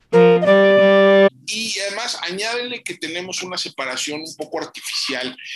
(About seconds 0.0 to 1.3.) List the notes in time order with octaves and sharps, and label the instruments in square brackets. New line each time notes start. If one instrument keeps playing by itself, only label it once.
[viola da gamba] F3 [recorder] A#4
[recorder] D#5
[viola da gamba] G3 [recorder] D5
[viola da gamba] G3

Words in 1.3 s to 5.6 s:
Y además, añádele que tenemos una separación un poco artificial